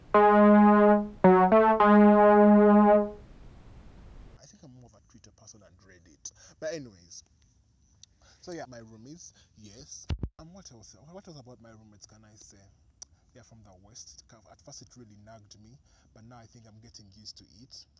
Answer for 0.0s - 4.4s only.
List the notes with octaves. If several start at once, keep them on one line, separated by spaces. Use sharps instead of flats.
G#3
F#3
A3
G#3